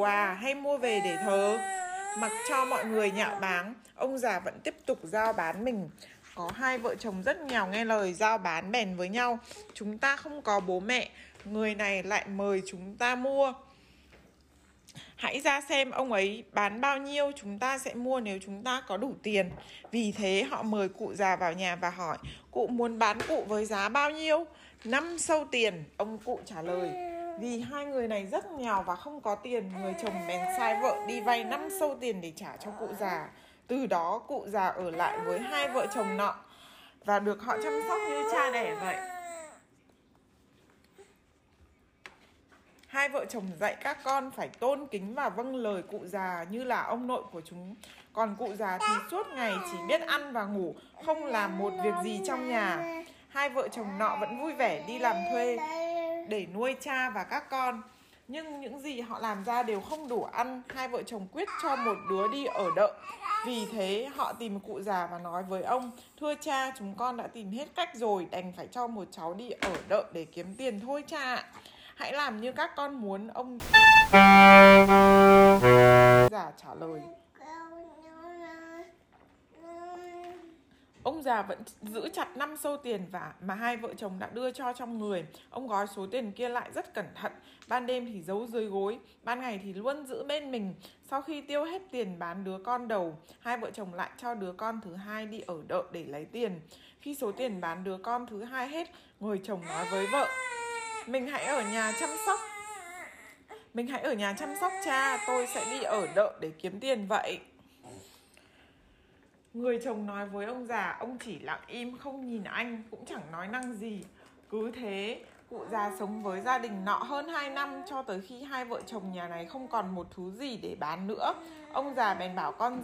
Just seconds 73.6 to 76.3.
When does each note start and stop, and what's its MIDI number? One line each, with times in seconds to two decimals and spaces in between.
73.74 74.00 81
74.14 74.81 55
74.88 75.54 55
75.61 76.26 47